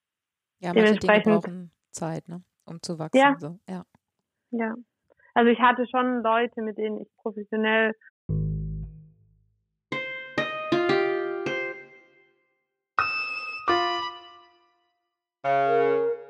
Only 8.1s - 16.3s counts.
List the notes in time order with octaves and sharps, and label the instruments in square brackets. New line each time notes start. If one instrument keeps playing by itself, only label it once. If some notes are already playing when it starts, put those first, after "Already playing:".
[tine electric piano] G#1
[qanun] C5
D#5
F4
G4
C5
[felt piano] D#6 [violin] E7
[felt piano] F4 D6 [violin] B5
[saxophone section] C#3
[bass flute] A#4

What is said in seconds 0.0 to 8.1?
Ja, manche Dinge brauchen Zeit, ne? Um zu wachsen. Ja. So. ja. Ja. Also ich hatte schon Leute, mit denen ich professionell